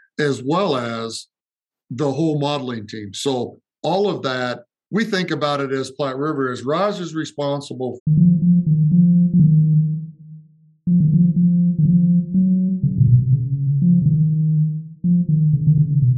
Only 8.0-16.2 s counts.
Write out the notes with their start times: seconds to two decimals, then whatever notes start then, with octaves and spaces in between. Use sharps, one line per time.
8.07 D#3
8.17 F3
8.42 F3
8.66 D#3
8.92 F3
9.34 F3
9.39 D#3
10.87 F3
11.00 D#3
11.14 F3
11.36 F3
11.79 D#3
11.85 F3
12.34 F#3
12.83 C#3
12.98 A#2
13.08 B2
13.33 C#3
13.82 F3
14.02 C#3
14.06 D#3
15.04 F3
15.29 D#3
15.53 C#3
15.67 D#3
15.78 C#3
16.02 B2